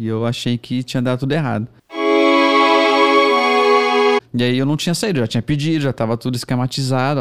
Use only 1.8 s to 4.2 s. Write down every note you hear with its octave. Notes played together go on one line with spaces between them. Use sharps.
C#4 E4 G#4 C#6
B3 G#4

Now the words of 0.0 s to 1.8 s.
E eu achei que tinha dado tudo errado.